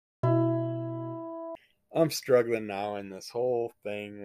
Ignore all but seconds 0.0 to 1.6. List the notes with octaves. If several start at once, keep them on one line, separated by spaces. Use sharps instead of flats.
B2 E4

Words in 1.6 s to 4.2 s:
I'm struggling now in this whole thing